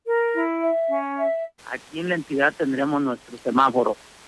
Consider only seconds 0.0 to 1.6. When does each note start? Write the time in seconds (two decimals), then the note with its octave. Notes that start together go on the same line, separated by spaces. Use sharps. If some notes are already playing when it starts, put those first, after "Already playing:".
0.06 A#4
0.33 E4
0.61 E5
0.89 C#4
1.17 E5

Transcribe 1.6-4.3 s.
Aquí en la entidad tendremos nuestro semáforo.